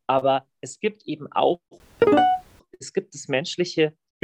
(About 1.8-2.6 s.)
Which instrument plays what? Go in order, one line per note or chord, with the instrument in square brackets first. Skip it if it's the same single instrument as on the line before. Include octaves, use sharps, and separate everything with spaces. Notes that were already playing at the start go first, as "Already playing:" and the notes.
[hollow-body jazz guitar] A#4
G#4
D4
F#5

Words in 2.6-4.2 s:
es gibt das menschliche